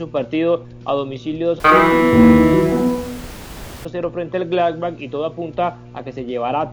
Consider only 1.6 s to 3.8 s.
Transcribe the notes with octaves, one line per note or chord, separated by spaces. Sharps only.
D#3
E3 F#3
B3
D#2
D#3
F#3
B3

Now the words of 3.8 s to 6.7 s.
a 0 frente al Gladbach y todo apunta a que se llevará